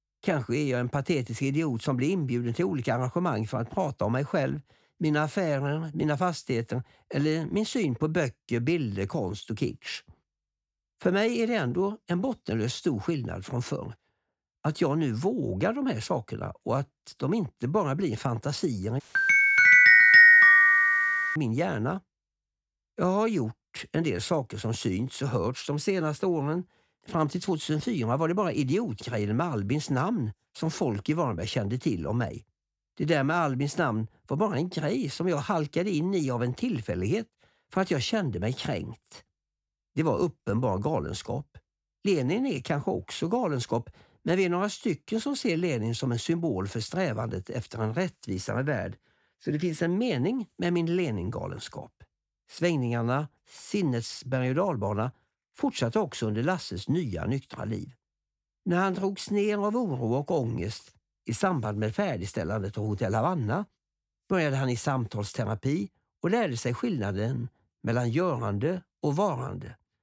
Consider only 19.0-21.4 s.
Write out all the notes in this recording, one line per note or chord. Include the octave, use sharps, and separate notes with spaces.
G6
C#7
F#6 C#7
B6
C#7
A#6
F#6
A#6
D6 A#6